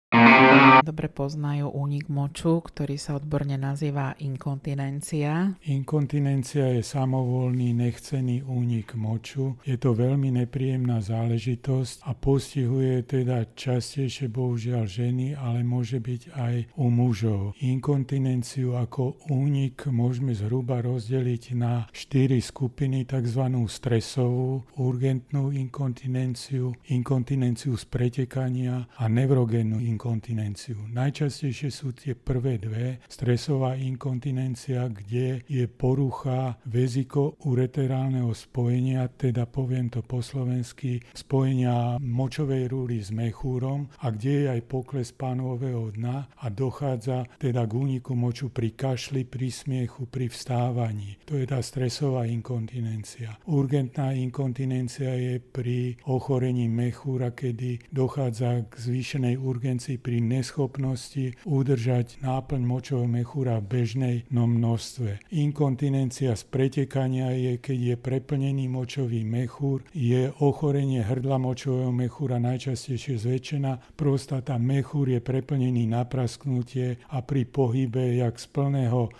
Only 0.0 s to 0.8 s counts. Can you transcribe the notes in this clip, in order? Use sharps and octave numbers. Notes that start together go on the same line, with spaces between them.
A#2
C3
C3
C#3
C3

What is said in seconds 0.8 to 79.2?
dobre poznajú únik moču, ktorý sa odborne nazýva inkontinencia. Inkontinencia je samovolný, nechcený únik moču. Je to veľmi nepríjemná záležitosť a postihuje teda častejšie bohužiaľ ženy, ale môže byť aj u mužov. Inkontinenciu ako únik môžeme zhruba rozdeliť na štyri skupiny, tzv. stresovú, urgentnú inkontinenciu, inkontinenciu z pretekania a neurogénnu inkontinenciu. Najčastejšie sú tie prvé dve, stresová inkontinencia, kde je porucha veziko-ureterálneho spojenia, teda poviem to po slovensky, spojenia močovej rúry s mechúrom a kde je aj pokles pánového dna a dochádza teda k úniku moču pri kašli, pri smiechu, pri vstávaní. To je tá stresová inkontinencia. Urgentná inkontinencia je pri ochorení mechúra, kedy dochádza k zvýšenej urgencii pri neschopnosti udržať náplň močového mechúra v bežnej no množstve. Inkontinencia z pretekania je, keď je preplnený močový mechúr, je ochorenie hrdla močového mechúra najčastejšie zväčšená, prostata mechúr je preplnený na prasknutie a pri pohybe, jak z plného